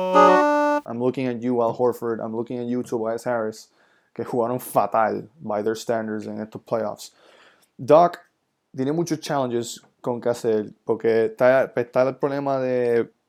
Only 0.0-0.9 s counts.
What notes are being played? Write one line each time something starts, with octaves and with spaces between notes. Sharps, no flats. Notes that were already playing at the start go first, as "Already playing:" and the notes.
Already playing: F#3
D4 G#4
F#4